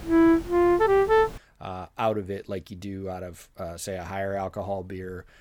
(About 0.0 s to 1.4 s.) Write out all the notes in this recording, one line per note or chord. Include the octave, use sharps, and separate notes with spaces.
E4
F4
A4
G4
A4